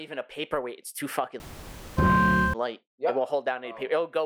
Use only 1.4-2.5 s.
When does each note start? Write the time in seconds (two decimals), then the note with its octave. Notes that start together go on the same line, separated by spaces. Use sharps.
1.98 D2 B2 F#3 C5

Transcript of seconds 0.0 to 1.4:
even a paperweight. It's too fucking